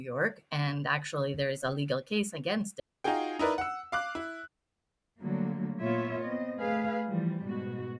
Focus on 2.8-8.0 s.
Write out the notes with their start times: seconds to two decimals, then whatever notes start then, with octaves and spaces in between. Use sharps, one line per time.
3.04 D#4 F4 F#4 G#4 G5
3.39 D#4 E4 A#4 B4 D5
3.58 F#5 E6
3.92 F5 D6 F#6
4.15 E4
5.19 D3 F#3 G3 A3 A#3
5.79 A#2 A#3 B3 F4 C#5 E5
6.23 B3 C4 D#5
6.57 A3 G#4 B4 F5
7.07 E3 F3 G3
7.46 G#2 B2 F#4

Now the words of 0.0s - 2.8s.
York. And actually, there is a legal case against